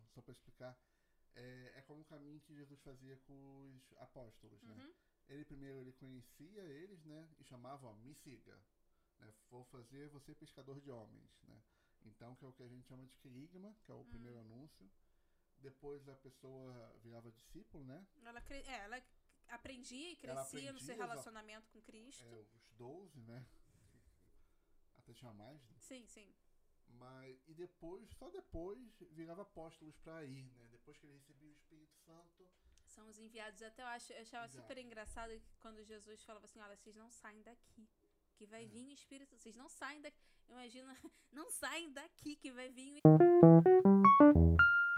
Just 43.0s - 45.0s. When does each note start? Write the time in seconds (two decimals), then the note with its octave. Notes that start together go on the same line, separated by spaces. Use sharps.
43.05 D#3
43.20 F4
43.43 E3
43.66 F#4
43.85 G3
44.05 C#6
44.20 D4
44.35 E2
44.59 F6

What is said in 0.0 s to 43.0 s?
Só para explicar, é, é como o caminho que Jesus fazia com os apóstolos, né? Uhum. Ele primeiro ele conhecia eles, né? E chamava, ó, me siga, né? Vou fazer você pescador de homens, né? Então, que é o que a gente chama de querigma, que é o uhum. primeiro anúncio. Depois a pessoa virava discípulo, né? Ela, é, ela aprendia e crescia aprendia, no seu relacionamento com Cristo. É, os 12, né? Até tinha mais. Né? Sim, sim. Mas, e depois, só depois, virava apóstolos para ir, né? Depois que ele recebia o Espírito Santo. São os enviados. Até eu, acho, eu achava Exato. super engraçado que quando Jesus falava assim: olha, vocês não saem daqui. Que vai é. vir o Espírito Vocês não saem daqui. Imagina, não saem daqui que vai vir o é.